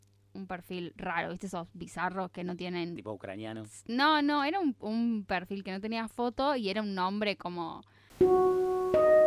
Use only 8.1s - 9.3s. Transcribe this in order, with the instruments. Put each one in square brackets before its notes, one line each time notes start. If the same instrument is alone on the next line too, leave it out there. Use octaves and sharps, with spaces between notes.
[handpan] F#4
D#5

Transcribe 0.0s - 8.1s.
mm, un perfil raro, ¿viste? Esos bizarros que no tienen... Tipo ucraniano. No, no, era un, un perfil que no tenía foto y era un nombre como,